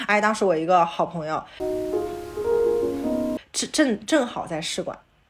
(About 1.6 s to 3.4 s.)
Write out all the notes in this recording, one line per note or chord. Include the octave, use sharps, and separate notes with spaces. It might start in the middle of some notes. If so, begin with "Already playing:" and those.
Already playing: D#4 F#4
F4 G#4
G#4
A#4
G#4
A#4
F4 G#4
C#4 F4
B3 D#4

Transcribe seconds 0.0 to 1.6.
哎，当时我一个好朋友